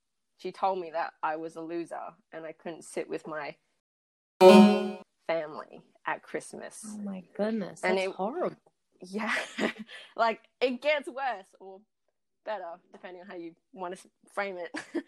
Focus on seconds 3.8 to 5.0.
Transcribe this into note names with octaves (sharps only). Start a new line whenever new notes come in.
F#3
G#3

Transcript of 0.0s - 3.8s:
She told me that I was a loser and I couldn't sit with my